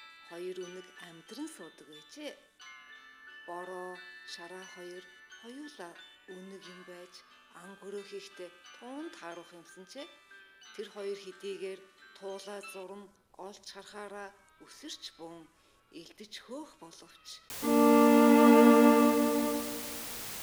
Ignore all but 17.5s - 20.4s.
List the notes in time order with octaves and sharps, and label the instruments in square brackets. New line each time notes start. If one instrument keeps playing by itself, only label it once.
[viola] A#3 D4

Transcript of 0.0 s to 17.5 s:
хоёр үнэг амьдран суудаг байжээ. Бороо, шараа хоёр хоёулаа үнэг юм байж ангөрөө хийхдээ туунд харух юмсан ч тэр хоёр хэдийгээр туулаа зурм олж харахаараа өсөрч бун элдэж хөөх боловч